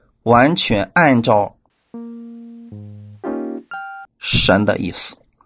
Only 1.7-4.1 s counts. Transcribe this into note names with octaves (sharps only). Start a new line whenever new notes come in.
A#3
G#2
A#3 C#4 D#4 F4 G4
G5 F6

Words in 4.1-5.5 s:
神的意思，